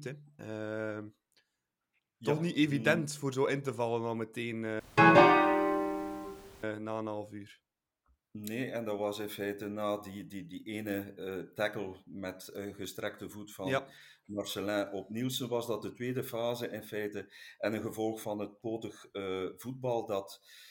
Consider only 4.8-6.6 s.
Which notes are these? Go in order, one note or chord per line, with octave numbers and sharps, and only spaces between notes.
E3 F#3 A3 G#4
G3 D#4 F4 G4 F#5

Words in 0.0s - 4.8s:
Hè. toch ja, niet evident voor zo in te vallen al meteen